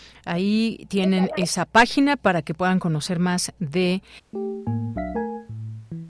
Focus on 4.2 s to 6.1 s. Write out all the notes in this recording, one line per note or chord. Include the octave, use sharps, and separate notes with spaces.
A3 G4
A2 A#3 G#5
B1 F#3 D4 E5 F5 B6
A3 A#4 G#5
A2
E3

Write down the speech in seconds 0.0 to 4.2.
Ahí tienen esa página para que puedan conocer más de